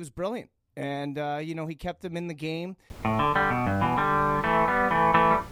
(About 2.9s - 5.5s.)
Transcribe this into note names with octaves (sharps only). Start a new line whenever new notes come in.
A2
D3
D3 G3
B2
G2
B2 E3
D3 G3
E3 A3
G3 B3
E3 A3
E3 A3
G3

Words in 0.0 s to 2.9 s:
was brilliant. And, uh, you know, he kept them in the game.